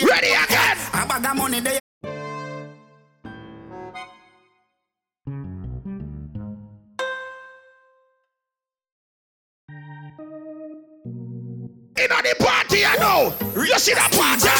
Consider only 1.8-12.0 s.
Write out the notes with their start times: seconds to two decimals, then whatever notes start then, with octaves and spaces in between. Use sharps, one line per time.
2.04 D3 A3 C5 D5
3.24 D#1 A2 G6
3.69 F#3
3.95 F#5 C6 D#6
5.27 C#3
5.44 F#2
5.64 B1
5.85 G3
6.00 D2
6.35 G#2
6.99 C5
9.68 D3 G5 A#5
10.18 D#4 D#5
11.05 B2 F#3 A#3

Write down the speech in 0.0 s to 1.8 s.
Ready again. A bag of money there.